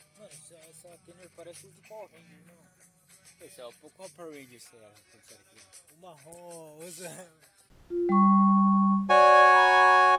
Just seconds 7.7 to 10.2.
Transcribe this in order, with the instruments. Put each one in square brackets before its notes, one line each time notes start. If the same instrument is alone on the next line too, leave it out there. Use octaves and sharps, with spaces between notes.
[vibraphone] F4
G3 C#6
[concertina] F#4 C#5 G#5 [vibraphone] D5
[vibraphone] A#5 B5